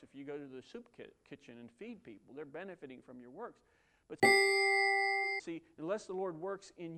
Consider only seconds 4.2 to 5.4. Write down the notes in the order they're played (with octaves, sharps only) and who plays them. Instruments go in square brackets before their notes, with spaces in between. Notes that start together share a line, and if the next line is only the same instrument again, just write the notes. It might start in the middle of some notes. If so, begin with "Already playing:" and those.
[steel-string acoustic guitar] G4 [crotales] B6 C7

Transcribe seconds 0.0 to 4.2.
If you go to the soup kitchen and feed people, they're benefiting from your works. But